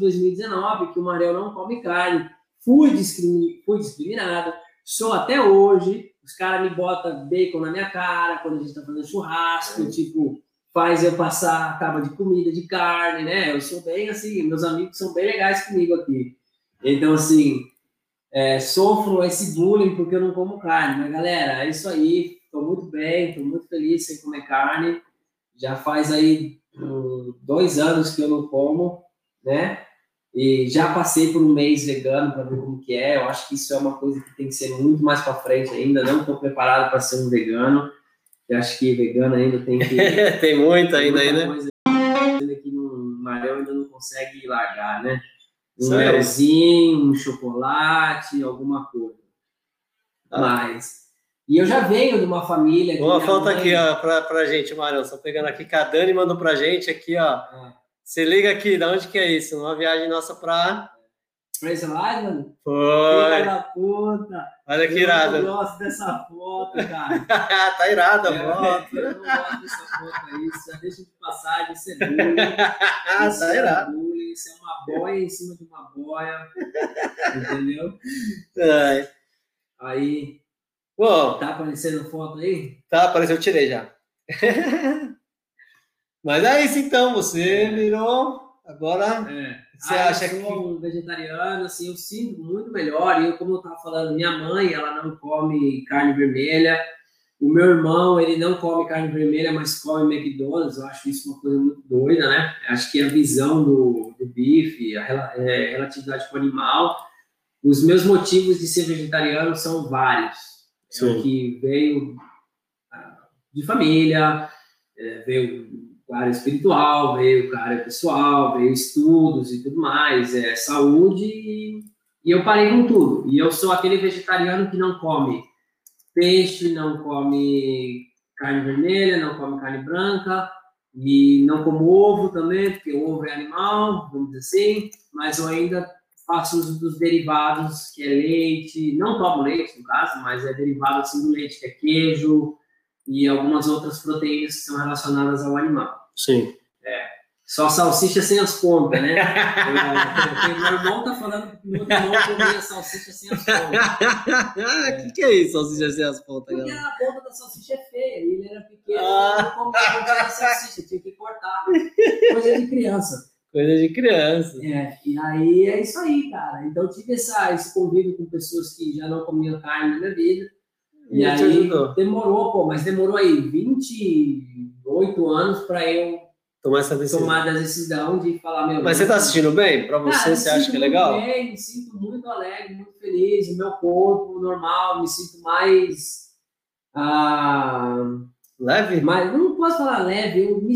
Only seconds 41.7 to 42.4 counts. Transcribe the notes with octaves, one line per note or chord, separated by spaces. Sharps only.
C4
C#4